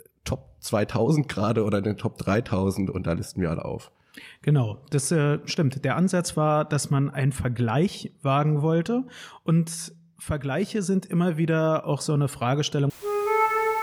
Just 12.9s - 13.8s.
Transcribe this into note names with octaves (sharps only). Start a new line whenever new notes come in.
G#4
A4
A4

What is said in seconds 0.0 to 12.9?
Top 2000 gerade oder eine Top 3000 und da listen wir alle auf. Genau, das äh, stimmt. Der Ansatz war, dass man einen Vergleich wagen wollte und Vergleiche sind immer wieder auch so eine Fragestellung.